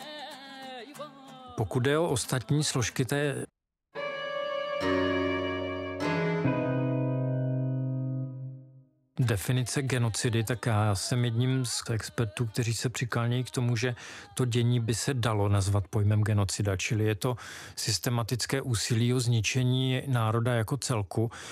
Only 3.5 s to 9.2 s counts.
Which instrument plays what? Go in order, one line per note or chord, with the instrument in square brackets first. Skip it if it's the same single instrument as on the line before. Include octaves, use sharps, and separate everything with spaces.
[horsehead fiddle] C#5 D5
[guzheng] F#2 D#4 F4
[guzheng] E3 G#3 E4 [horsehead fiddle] D4 G#4
[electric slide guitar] C3 D#4 B4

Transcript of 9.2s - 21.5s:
definice genocidy, tak já jsem jedním z expertů, kteří se přiklánějí k tomu, že to dění by se dalo nazvat pojmem genocida, čili je to systematické úsilí o zničení národa jako celku.